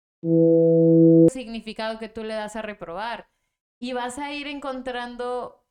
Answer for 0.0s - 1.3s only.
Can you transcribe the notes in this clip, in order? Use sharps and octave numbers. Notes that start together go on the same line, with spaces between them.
E3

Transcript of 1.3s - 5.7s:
significado que tú le das a reprobar? Y vas a ir encontrando